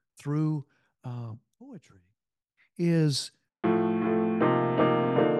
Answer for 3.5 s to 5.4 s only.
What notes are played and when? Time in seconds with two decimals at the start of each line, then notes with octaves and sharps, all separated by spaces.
3.64 A2 F3 A3
4.02 A2 F3 A3
4.40 C3 F3 A#3 D#4
4.78 C3 F3 A#3 D#4
5.16 D3 F3 A#3 D#4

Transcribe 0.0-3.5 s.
through uh, poetry is